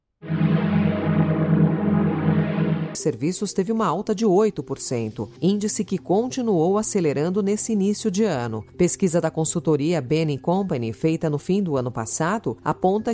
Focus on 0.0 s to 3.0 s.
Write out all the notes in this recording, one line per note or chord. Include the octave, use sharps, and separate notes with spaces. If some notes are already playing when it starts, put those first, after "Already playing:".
F#2 D#3 E3 G#3